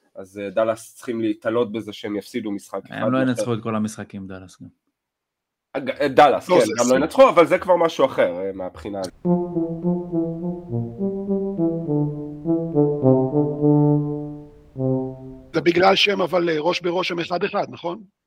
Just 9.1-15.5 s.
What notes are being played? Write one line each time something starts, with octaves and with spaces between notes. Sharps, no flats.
F3
E3
F3
E3
F3
A#2
G3
G3
E3
D3
E3
D3
C3
D3
D3
C3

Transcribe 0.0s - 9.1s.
אז אה, דאלאס צריכים להתעלות בזה שהם יפסידו משחק אחד. הם לא ינצחו את כל המשחקים דאלאס גם. אה, דאלאס, לא, כן, גם לא ינצחו, אבל זה כבר משהו אחר אה, מהבחינה הזאת.